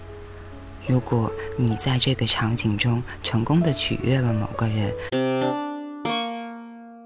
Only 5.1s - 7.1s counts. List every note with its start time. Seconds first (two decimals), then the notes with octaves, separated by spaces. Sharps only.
5.12 C3
5.41 D4
6.05 A#3 C#6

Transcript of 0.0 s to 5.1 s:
如果你在这个场景中成功的取悦了某个人，